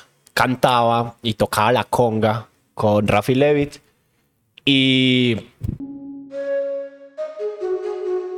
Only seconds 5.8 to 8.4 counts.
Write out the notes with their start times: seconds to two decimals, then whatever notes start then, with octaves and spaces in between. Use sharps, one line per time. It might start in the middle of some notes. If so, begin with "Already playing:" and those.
Already playing: C#4
6.32 C#5
7.18 D#5
7.39 G#4
7.61 F#4
7.83 G#4
8.05 F#4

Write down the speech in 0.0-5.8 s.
cantaba y tocaba la conga con Rafi Levitt. Y